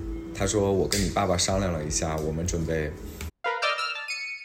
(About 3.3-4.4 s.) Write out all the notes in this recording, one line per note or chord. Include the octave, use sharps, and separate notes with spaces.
A#4 B4 F5
D5 D#5 D6 E6 F6 G6
E6 F6
A5
C#7 D#7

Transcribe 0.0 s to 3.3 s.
她说我跟你爸爸商量了一下，我们准备，